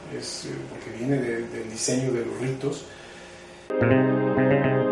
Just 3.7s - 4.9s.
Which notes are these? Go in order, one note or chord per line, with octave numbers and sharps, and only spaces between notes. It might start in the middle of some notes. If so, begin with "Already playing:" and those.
Already playing: G3 C4 D#4 G#4 C5
A#2
C3
C3
C#3
C3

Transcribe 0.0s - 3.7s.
es, porque viene de, del diseño de los ritos,